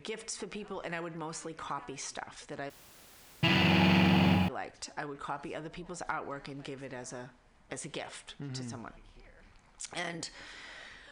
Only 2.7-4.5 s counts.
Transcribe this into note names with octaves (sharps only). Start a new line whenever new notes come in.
F#2 E3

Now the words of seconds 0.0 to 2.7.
gifts for people, and I would mostly copy stuff that I